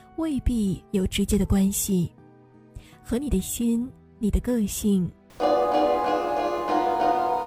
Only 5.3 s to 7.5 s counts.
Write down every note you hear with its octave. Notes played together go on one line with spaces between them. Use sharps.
B3 F4 G#4 D5
B3 F4 G#4 D5
D4 F4 G#4
D4 F4 G#4
B3 F4 A#4
B3 F4 A#4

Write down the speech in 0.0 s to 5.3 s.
未必有直接的关系，和你的心、你的个性、